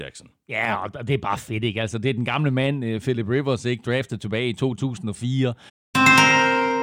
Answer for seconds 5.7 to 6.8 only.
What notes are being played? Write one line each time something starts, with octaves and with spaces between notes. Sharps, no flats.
C4
C5
A#4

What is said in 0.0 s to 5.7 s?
Jackson. Ja, og det er bare fedt, ikke? Altså, det er den gamle mand, øh, Philip Rivers, ikke? Draftet tilbage i 2004,